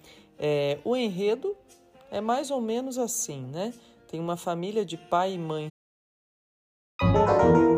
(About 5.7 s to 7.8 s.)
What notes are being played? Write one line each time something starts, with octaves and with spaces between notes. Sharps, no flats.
G#1 F2 C#4 B5 D#6
G#3 A4
D4 F4 F#4 A4 B4 C5
E2 A#3 A#4
E3 A#4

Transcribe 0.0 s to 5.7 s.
É, o enredo é mais ou menos assim, né? Tem uma família de pai e mãe